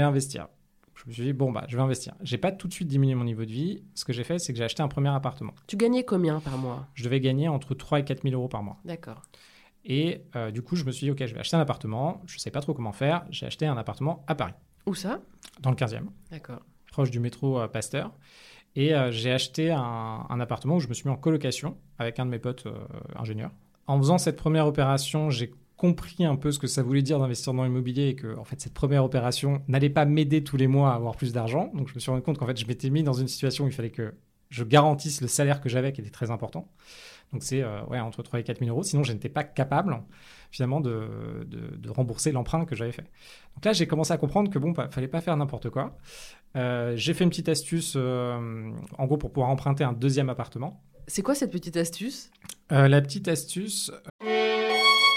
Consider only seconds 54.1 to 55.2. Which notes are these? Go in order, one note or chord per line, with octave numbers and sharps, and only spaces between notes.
A3 F#4
C#6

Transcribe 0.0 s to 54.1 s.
investir je me suis dit, bon, bah, je vais investir. J'ai pas tout de suite diminué mon niveau de vie. Ce que j'ai fait, c'est que j'ai acheté un premier appartement. Tu gagnais combien par mois? Je devais gagner entre 3 et 4 000 euros par mois. D'accord. Et euh, du coup, je me suis dit, OK, je vais acheter un appartement. Je sais pas trop comment faire. J'ai acheté un appartement à Paris. Où ça? Dans le 15e. D'accord. Proche du métro euh, Pasteur. Et euh, j'ai acheté un, un, appartement où je me suis mis en colocation avec un de mes potes ingénieurs. En faisant cette première opération, j'ai compris un peu ce que ça voulait dire d'investir dans l'immobilier et que en fait cette première opération n'allait pas m'aider tous les mois à avoir plus d'argent. Donc je me suis rendu compte qu'en fait je m'étais mis dans une situation où il fallait que je garantisse le salaire que j'avais qui était très important. Donc c'est euh, entre 3 et 4 000 euros. Sinon, je n'étais pas capable finalement de, rembourser l'emprunt que j'avais fait. Donc là, j'ai commencé à comprendre que bon, bah, fallait pas faire n'importe quoi. Euh, j'ai fait une petite astuce, euh, en gros, pour pouvoir emprunter un deuxième appartement. C'est quoi cette petite astuce? La petite astuce,